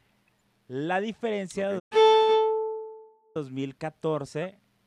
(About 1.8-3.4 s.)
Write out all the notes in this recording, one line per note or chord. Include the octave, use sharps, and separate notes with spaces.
A4